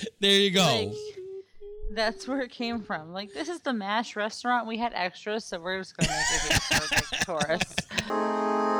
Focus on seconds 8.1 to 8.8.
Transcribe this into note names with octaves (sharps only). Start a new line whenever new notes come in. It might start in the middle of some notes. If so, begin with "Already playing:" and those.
Already playing: A3 C4 D#4 G#4